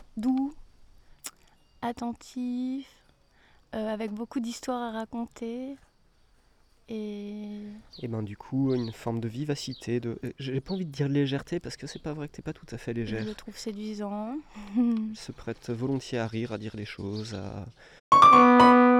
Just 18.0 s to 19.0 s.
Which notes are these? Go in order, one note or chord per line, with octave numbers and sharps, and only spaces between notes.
C#6
D6
B3 C#6
B5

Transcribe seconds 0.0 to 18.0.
doux, attentif, euh, avec beaucoup d'histoires à raconter. Et Et ben du coup, une forme de vivacité, de. euh, J'ai pas envie de dire légèreté parce que c'est pas vrai que t'es pas tout à fait je légère. le trouve séduisant. Elle se prête volontiers à rire, à dire les choses, à,